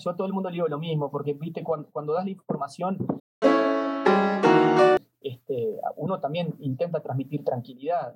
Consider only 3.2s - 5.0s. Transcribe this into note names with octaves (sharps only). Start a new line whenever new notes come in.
A3 C#4 E4
G3 G#3
D#3 E3 A#3 F#4
F#4 D5